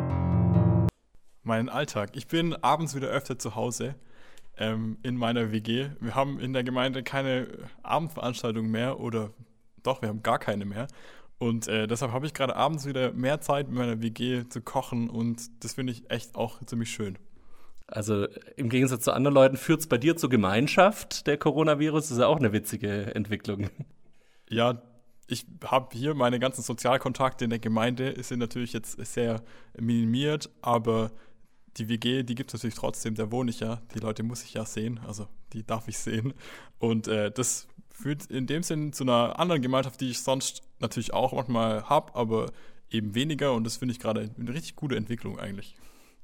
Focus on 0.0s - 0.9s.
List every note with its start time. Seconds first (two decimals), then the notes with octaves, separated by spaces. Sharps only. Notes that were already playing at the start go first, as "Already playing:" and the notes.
Already playing: F1 C5
0.10 F2
0.32 A2
0.54 A1